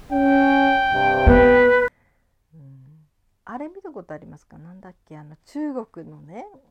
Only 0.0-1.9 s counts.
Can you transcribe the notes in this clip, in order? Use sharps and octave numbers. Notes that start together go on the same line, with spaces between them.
C#4 G5
G2 C3
B3 B4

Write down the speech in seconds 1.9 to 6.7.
うん、あれ見たことありますか？なんだっけ？あの中国のね